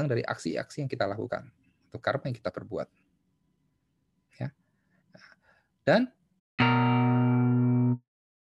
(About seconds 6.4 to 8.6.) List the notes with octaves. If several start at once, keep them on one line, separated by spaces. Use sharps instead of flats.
B2 A#4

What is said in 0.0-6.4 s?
dari aksi-aksi yang kita lakukan atau karma yang kita perbuat. Ya. Dan